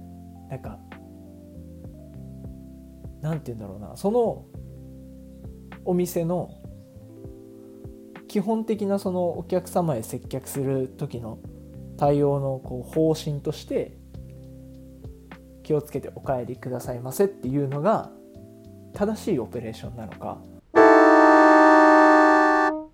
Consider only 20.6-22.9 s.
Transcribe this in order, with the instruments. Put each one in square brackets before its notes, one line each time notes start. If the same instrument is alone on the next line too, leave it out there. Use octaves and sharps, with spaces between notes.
[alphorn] D#4 [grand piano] E4 A4 [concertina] F#4 G4 A5